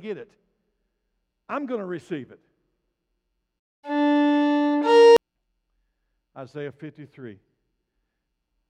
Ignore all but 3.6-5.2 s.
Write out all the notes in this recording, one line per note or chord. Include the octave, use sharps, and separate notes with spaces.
D4
A#4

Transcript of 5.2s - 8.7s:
Isaiah 53.